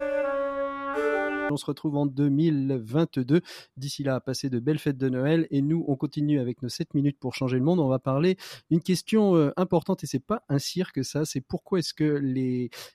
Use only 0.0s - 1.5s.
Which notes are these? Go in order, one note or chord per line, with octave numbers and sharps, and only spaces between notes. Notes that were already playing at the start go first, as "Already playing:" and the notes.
Already playing: D4 C#5
C#4
D4 A4
G4
D4